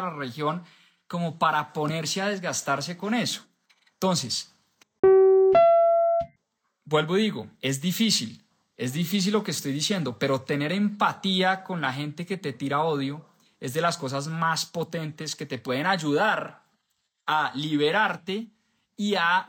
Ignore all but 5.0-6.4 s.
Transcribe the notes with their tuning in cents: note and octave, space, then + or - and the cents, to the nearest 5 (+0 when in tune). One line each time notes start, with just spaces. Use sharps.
G4 -45
E5 +40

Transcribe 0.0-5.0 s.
la región, como para ponerse a desgastarse con eso. Entonces,